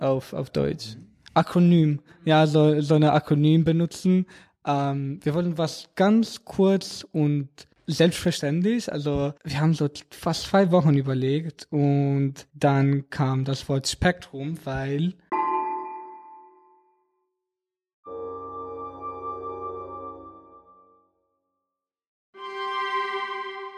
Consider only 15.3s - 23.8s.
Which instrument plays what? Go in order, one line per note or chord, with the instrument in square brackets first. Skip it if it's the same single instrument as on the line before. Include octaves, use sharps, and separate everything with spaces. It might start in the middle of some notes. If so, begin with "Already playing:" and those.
[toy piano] F#4 A5
[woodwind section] C2 F#2 D6
[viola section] G4 C6